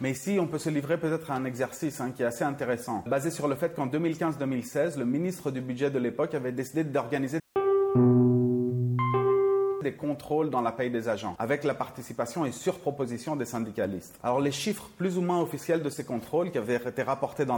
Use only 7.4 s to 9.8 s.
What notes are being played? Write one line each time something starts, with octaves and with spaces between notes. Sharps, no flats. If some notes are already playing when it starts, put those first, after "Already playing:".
G4
B2
C6
G4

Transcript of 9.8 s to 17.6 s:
des contrôles dans la paye des agents, avec la participation et sur proposition des syndicalistes. Alors les chiffres plus ou moins officiels de ces contrôles, qui avaient été rapportés dans